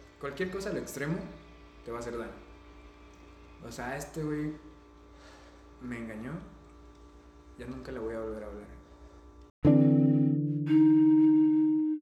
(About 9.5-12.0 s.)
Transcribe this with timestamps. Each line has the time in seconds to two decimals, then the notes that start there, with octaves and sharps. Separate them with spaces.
9.65 D3 E3 C4 D4
10.68 D#4